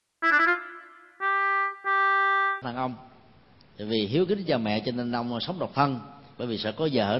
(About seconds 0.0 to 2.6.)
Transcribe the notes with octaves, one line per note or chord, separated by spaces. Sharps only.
E4
D4
E4
F4
G4
G4